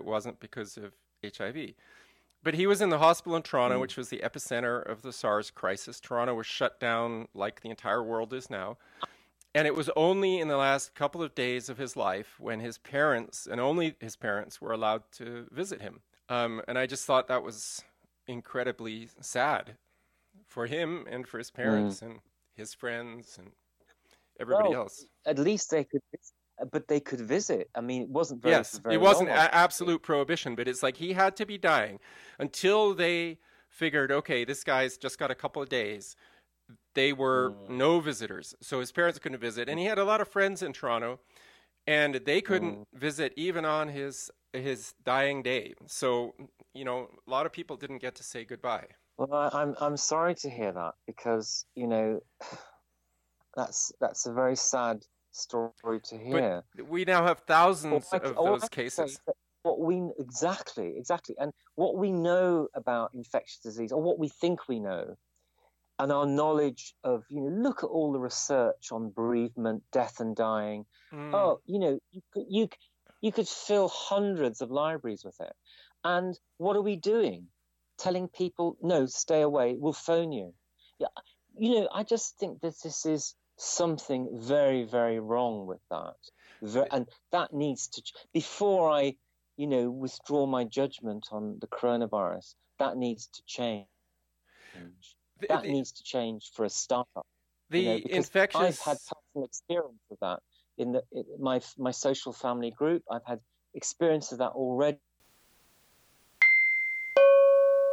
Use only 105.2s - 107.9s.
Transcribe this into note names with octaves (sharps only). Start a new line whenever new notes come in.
C7
C#5